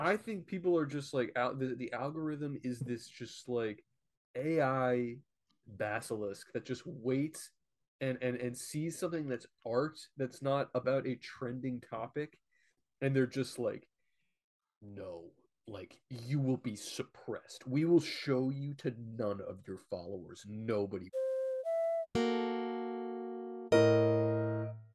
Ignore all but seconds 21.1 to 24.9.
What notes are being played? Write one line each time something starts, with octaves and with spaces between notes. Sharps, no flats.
C5
E5
A#3 F#4 A4
A2 A#4 D#5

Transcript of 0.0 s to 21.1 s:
I think people are just like out the, the algorithm is this just like AI basilisk that just waits and and and sees something that's art that's not about a trending topic and they're just like no like you will be suppressed we will show you to none of your followers nobody